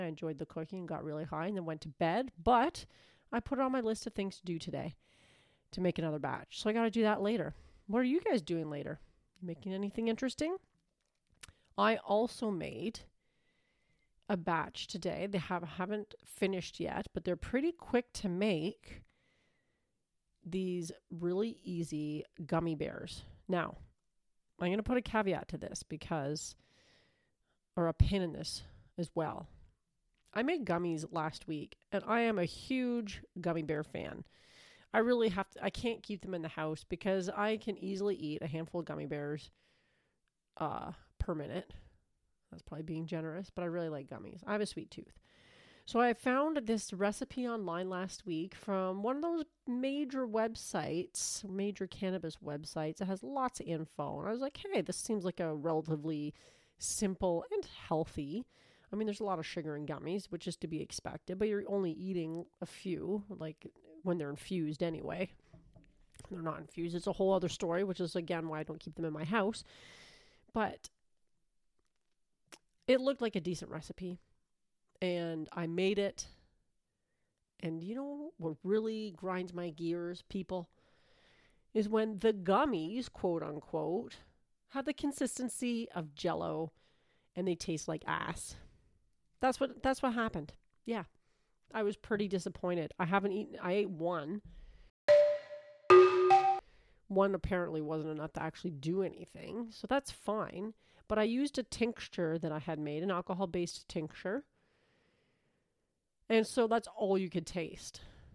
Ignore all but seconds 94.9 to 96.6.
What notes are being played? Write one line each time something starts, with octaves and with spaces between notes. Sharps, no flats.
D5
F#4
G5